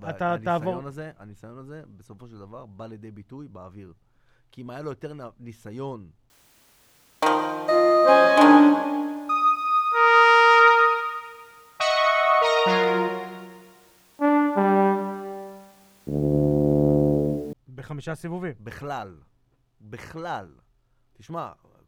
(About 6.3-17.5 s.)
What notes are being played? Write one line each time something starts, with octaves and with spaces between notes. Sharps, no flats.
D#3 F3
F4 D#5
C#4 C5 G#5
D#3 G#3 D4
D#6
A#4
D#5 E5 F#5 C#6
A#4 D#5 A#5
F#3 F4 A#4
D4
G3
D2